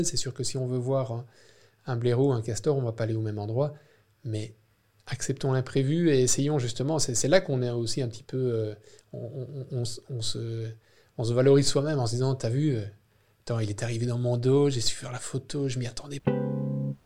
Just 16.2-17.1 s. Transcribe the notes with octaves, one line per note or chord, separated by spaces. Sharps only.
C#3 G#3 B3 G4 B4 C5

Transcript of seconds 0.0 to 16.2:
C'est sûr que si on veut voir un, un blaireau, un castor, on va pas aller au même endroit. Mais acceptons l'imprévu et essayons justement. C'est là qu'on est aussi un petit peu. euh, on, on- on se- on se, on se valorise soi-même en se disant T'as vu, euh, attends, il est arrivé dans mon dos, j'ai su faire la photo, je m'y attendais